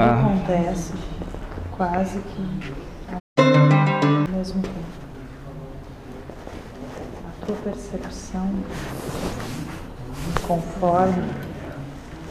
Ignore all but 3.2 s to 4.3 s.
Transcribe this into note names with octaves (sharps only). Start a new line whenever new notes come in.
D3 C4 C5
D3
G3
G3
D3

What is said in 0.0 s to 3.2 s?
ah. acontece quase que ao